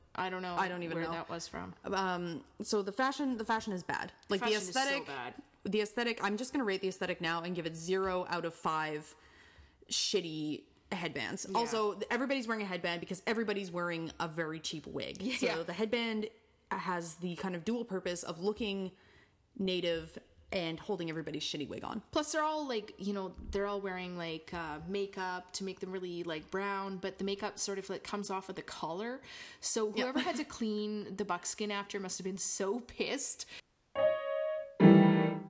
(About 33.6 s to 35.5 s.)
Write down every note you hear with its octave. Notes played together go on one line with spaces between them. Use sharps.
C#5 D#5
D#3 E3 G3 A3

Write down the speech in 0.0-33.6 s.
I don't know. I don't even where know. that was from. um so the fashion the fashion is bad like the so aesthetic bad. the aesthetic i'm just gonna rate the aesthetic now and give it zero out of five shitty headbands also everybody's wearing a headband because everybody's wearing a very cheap wig Yeah. so the headband has the kind of dual purpose of looking native and holding everybody's shitty wig on Plus, they're all like you know they're all wearing like uh, makeup to make them really like brown, but the makeup sort of like comes off of the collar. So whoever had to clean the buckskin after must have been so pissed